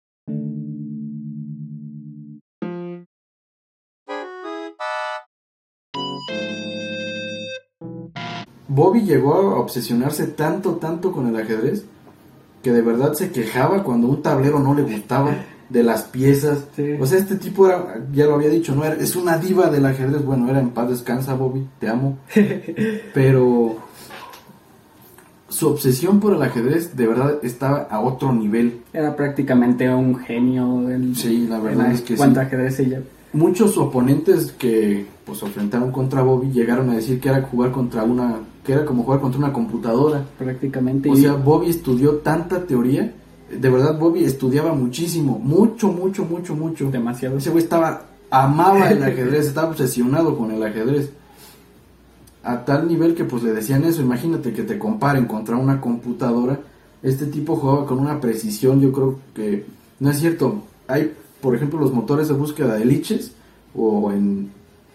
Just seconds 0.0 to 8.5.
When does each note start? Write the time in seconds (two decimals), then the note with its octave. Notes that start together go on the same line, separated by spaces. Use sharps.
0.28 D3 D#3 A3 D4
2.62 F3
4.09 D4 G#4 C5 G5 G#5 B5
4.22 F#4
4.44 E4 G#4 D#6
4.80 D#5 F#5 A5 B5 D6 E6
5.95 C#3 F#3 B3 B5
6.28 G#2 F3 A3 C5
7.81 B1 E3
8.16 E2 A#2 F5 B5